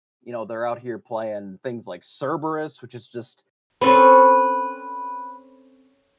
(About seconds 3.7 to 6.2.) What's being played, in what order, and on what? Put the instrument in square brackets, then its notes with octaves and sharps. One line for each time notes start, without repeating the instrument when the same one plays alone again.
[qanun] C4 C#4 A4 [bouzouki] B4